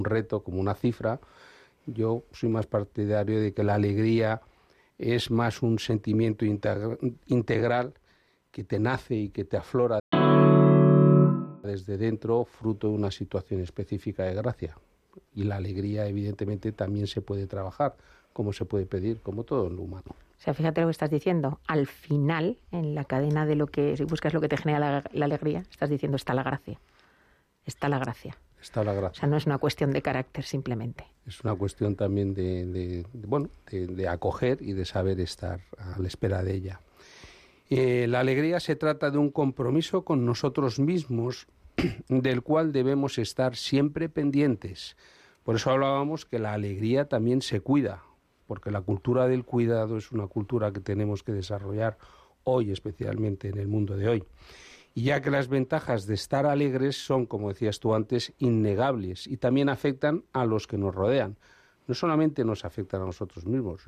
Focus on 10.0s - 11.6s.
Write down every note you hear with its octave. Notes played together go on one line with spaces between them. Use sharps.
D3 F#3 B3 E4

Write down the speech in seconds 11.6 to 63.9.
desde dentro fruto de una situación específica de gracia. Y la alegría, evidentemente, también se puede trabajar, como se puede pedir, como todo en lo humano. O sea, fíjate lo que estás diciendo. Al final, en la cadena de lo que, si buscas lo que te genera la, la alegría, estás diciendo está la gracia. Está la gracia. Está la gracia. O sea, no es una cuestión de carácter simplemente. Es una cuestión también de, de, de bueno, de, de, acoger y de saber estar a la espera de ella. Eh, la alegría se trata de un compromiso con nosotros mismos, del cual debemos estar siempre pendientes. Por eso hablábamos que la alegría también se cuida, porque la cultura del cuidado es una cultura que tenemos que desarrollar hoy, especialmente en el mundo de hoy. Y ya que las ventajas de estar alegres son, como decías tú antes, innegables y también afectan a los que nos rodean. No solamente nos afectan a nosotros mismos,